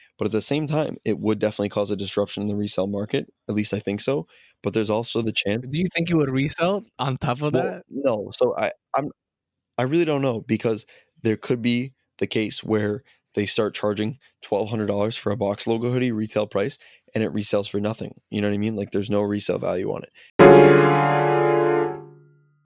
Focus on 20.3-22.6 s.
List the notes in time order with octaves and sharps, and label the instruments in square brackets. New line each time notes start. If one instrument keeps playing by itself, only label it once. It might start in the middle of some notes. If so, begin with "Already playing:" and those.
[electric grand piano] D3 F4 G#4 [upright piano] F#3 G3 C#4